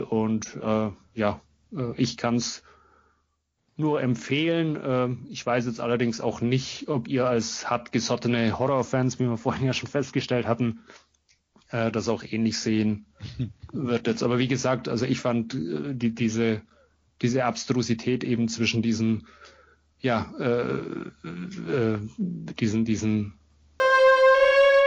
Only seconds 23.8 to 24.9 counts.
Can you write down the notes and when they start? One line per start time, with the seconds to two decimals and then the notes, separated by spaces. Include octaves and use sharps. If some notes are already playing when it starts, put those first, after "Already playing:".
Already playing: C5
24.34 C#5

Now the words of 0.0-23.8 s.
Und äh, ja, äh, ich kann es nur empfehlen. Äh, ich weiß jetzt allerdings auch nicht, ob ihr als hartgesottene Horrorfans, wie wir vorhin ja schon festgestellt hatten, äh, das auch ähnlich sehen wird jetzt. Aber wie gesagt, also ich fand äh, die, diese, diese Abstrusität eben zwischen diesen, ja, äh, äh, diesen, diesen